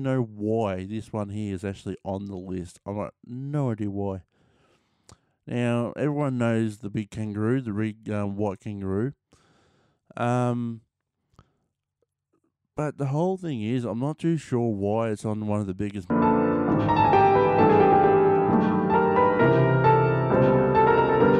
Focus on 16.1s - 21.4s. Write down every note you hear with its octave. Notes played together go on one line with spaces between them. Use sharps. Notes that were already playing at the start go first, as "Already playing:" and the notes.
Already playing: F#2 D3 F3 A#3 D4 B4
A4 A5
A1 G#2 D#3
A#5
A5
G#5
G4 G5
B4 B5
G#1 G2 E3 A3 D4 A4 A5
G#4 G#5
G4 G5
G4 G5
G4 G5
G2 D#3 F#3 A3
A5
A#4 A#5
B4 B5
C#2 C3 E3 A#4 A#5
A4 A5
C#2 B2 G3 C4
A4 A5
A#4 A#5
A#4 A#5
A4 A5
D3 G3 B3 A#4 A#5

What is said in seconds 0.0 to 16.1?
know why this one here is actually on the list. I've got no idea why. Now everyone knows the big kangaroo, the big um, white kangaroo. Um, but the whole thing is, I'm not too sure why it's on one of the biggest